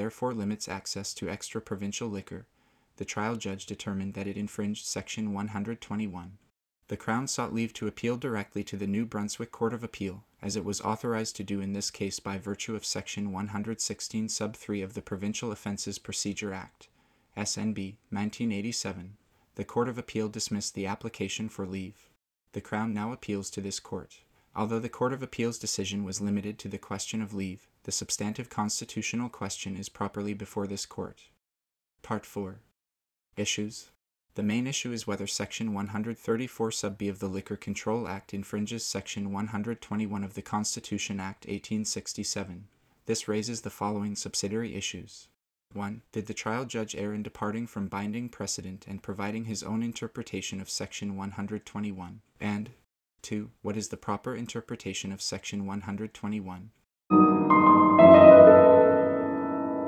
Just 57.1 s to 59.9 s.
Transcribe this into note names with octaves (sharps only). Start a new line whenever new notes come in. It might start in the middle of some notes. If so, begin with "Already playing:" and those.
Already playing: G2 D#3 F#3 D#6
C6
C6
F#2 E3 E5
D#5
B4
A4